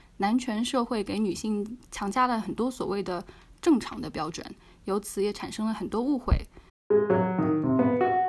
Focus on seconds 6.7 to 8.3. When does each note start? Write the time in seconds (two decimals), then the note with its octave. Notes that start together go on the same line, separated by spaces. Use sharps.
6.90 G#3
7.10 F#3
7.38 D#3
7.64 C3
7.79 B3
8.01 F#4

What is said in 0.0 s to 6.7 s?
男权社会给女性强加了很多所谓的正常的标准，由此也产生了很多误会。